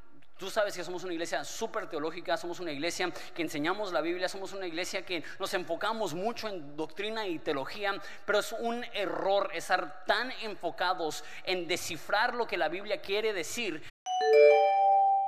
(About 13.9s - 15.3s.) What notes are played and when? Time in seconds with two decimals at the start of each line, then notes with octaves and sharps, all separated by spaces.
14.06 F#5
14.21 A4
14.33 D5
14.50 G5